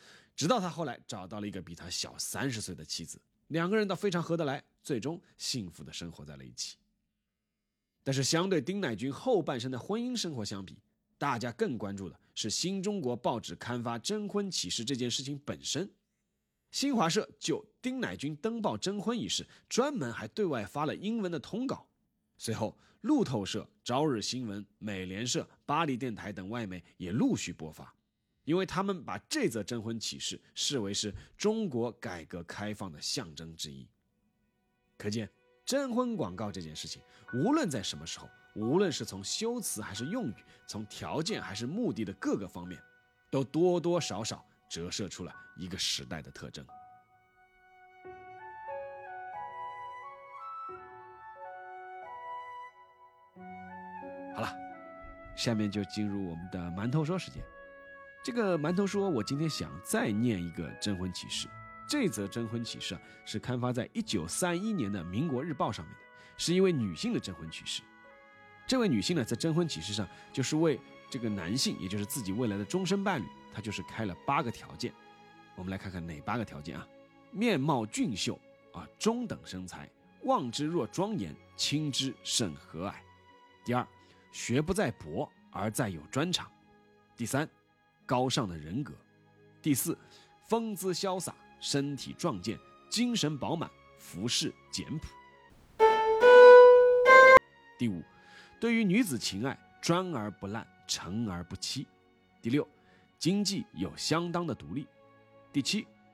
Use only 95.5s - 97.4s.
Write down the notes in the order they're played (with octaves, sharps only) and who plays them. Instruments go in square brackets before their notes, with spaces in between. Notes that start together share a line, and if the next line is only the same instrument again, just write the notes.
[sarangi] A4
B4
C5